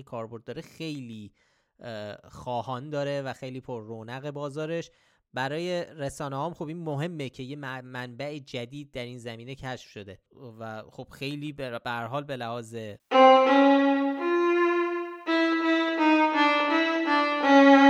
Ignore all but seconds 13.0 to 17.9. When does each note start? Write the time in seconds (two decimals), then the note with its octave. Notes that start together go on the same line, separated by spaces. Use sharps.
13.11 C4
13.47 C#4
14.19 F4
15.27 E4
15.63 E4
15.99 D#4
16.35 D4
16.71 E4
17.07 D4
17.43 C#4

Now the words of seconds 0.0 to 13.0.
کاربرد داره خیلی خواهان داره و خیلی پر رونق بازارش. برای رسانه هم خب این مهمه که یه منبع جدید در این زمینه کشف شده. و خب خیلی به هر حال به لحاظ